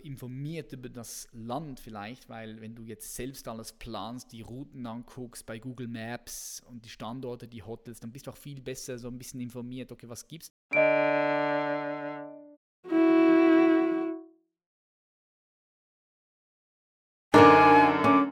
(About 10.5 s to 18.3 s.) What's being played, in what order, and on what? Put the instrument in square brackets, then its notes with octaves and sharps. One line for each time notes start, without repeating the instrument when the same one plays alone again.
[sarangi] D3 [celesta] D#5 D7
[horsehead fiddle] E4 F#4
[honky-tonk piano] F#2 D3 [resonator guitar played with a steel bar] D4 [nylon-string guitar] D#4 A#4 C5 [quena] G#5
[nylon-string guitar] C#4 [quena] D6